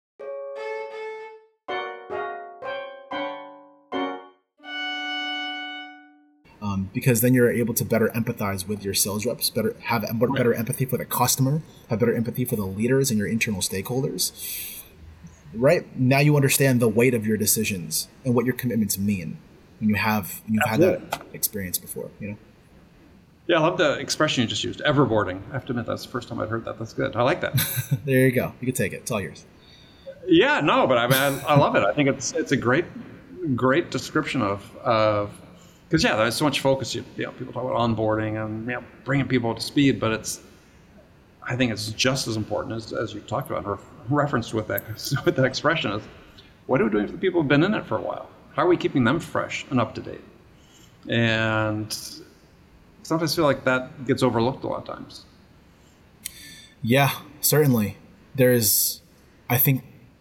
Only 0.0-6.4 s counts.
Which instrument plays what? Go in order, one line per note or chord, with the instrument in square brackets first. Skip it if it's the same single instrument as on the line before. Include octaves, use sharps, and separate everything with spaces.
[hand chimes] G#4 C#5
[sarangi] A4
A4
[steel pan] F#4 A#4 D5 F#5 C6
F#4 G#4 D#5 F5
C5 C#5 G5
D4 C#5 F#5 G5 B5 C6
C#4 F#4 A#4 D5 F#5 C6
[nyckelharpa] D4 F#5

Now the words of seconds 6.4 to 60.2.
um, because then you're able to better empathize with your sales reps, better have better empathy for the customer, have better empathy for the leaders and your internal stakeholders. Right now, you understand the weight of your decisions and what your commitments mean. when you have when you've Absolutely. had that experience before. You know. Yeah, I love the expression you just used, everboarding. I have to admit, that's the first time I've heard that. That's good. I like that. there you go. You can take it. It's all yours. Yeah, no, but I mean, I, I love it. I think it's it's a great great description of of because yeah, there's so much focus. You, you know, people talk about onboarding and you know, bringing people to speed, but it's I think it's just as important as, as you talked about, or referenced with that with that expression is what are we doing for the people who've been in it for a while? How are we keeping them fresh and up to date? And sometimes I feel like that gets overlooked a lot of times. Yeah, certainly. There's, I think,